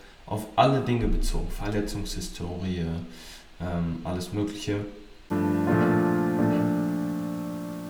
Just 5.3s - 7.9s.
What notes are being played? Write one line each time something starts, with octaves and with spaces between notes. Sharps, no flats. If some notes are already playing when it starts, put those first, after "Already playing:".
Already playing: G2 F3 A3 D4
A#2 F3 A3 D4 F4
A#2 F3 A3 D4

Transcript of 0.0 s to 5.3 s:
auf alle Dinge bezogen, Verletzungshistorie, ähm, alles Mögliche,